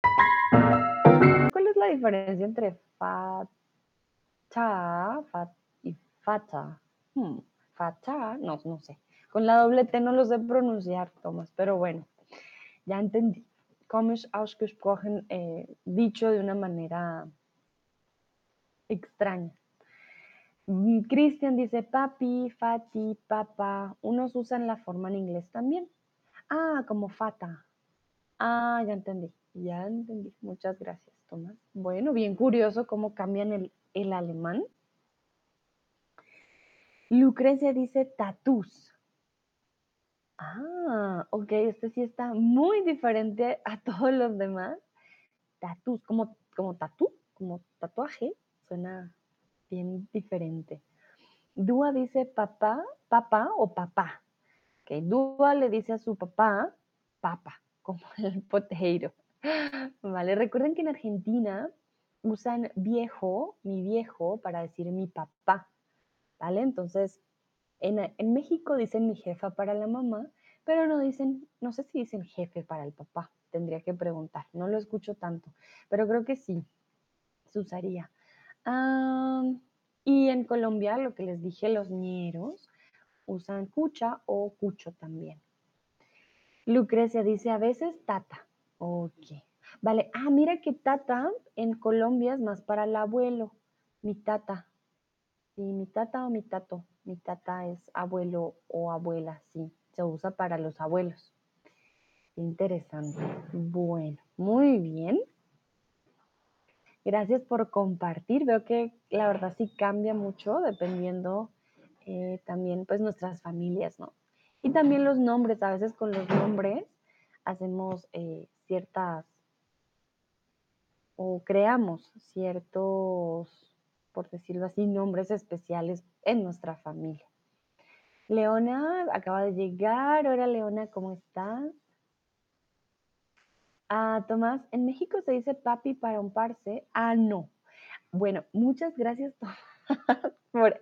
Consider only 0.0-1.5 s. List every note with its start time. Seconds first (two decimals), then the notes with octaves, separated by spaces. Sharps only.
0.04 B5 B6
0.18 B5 C6 G#6 A#6 C7
0.52 B1 E2 A#2 F5 E6
0.71 F5 E6
1.05 D#3 B3 F4 A#4 C#5
1.20 G1 C#2 F#4 E6 C7 C#7